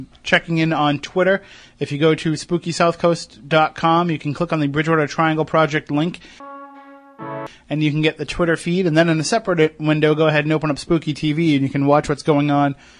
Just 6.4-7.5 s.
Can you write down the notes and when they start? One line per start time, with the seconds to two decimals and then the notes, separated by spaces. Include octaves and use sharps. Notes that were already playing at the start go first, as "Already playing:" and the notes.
Already playing: C#4
6.74 C#4
7.18 C#3 E3 A3 E4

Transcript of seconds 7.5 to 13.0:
and you can get the Twitter feed. And then in a separate window, go ahead and open up Spooky TV and you can watch what's going on